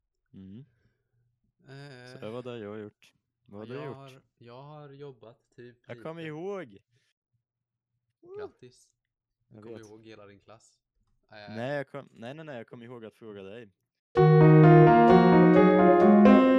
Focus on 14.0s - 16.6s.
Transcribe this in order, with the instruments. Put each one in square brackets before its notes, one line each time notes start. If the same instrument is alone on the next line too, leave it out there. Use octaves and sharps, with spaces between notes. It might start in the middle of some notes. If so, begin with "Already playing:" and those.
[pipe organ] D#3 [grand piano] F#4
[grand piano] D#4
F4
A#3
[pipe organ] F3 [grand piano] F#4
[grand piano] D#4
[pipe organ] F#3 [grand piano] G#4
[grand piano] F4
[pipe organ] G#3 [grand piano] F#4
[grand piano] C4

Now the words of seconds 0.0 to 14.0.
Mm. Eh, Så det var det jag har gjort. Vad har du gjort? har, jag har jobbat typ Jag kommer ihåg! Grattis. Du Jag kommer ihåg hela din klass. Eh, Nej, jag kom, nej, nej, nej, jag kommer ihåg att fråga dig.